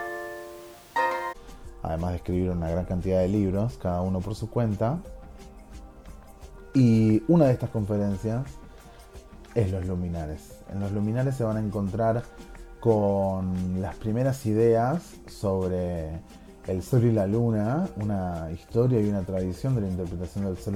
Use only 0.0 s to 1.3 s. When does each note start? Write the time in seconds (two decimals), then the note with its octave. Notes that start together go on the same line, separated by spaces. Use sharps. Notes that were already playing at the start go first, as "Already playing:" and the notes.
Already playing: F4 A4 D5 D6
0.96 F4 C5 D#5 A#5
1.11 C6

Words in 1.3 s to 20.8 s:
además de escribir una gran cantidad de libros, cada uno por su cuenta. Y una de estas conferencias es los luminares. En los luminares se van a encontrar con las primeras ideas sobre el Sol y la Luna, una historia y una tradición de la interpretación del Sol